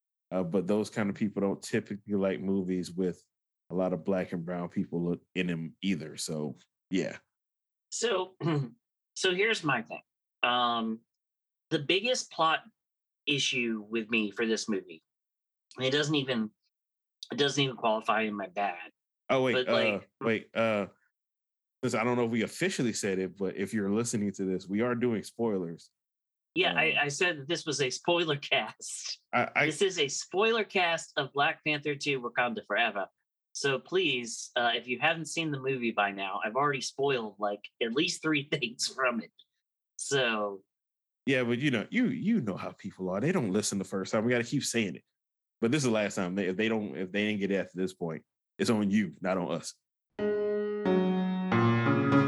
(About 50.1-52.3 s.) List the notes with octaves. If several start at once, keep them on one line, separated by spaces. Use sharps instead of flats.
G#3
F#3
A#2
C#3
C#3